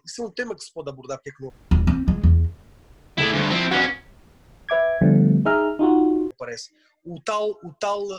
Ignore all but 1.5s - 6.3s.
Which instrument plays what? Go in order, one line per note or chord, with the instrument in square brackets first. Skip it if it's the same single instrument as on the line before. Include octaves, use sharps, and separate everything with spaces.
[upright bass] D#1
C4
G#3
E2
[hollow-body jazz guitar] C#2 A3 [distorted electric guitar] E4 D5
[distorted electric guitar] D2 G2
[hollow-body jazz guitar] F3 [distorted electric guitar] C4 E4
[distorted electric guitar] F2 C#4 [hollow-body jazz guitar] B3 D4 F#4
[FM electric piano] B4 E5 D6 G#6
D3 F3 G3 A3 B3
D#4 G#4 E5 A#5 F6
D#4 F4 F#4